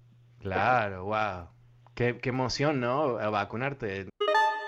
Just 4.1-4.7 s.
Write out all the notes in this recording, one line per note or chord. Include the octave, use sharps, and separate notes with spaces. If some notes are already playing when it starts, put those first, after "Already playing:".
G#4
D#5
A5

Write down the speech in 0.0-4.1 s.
Claro, wow. Qué, qué emoción, ¿no? A vacunarte.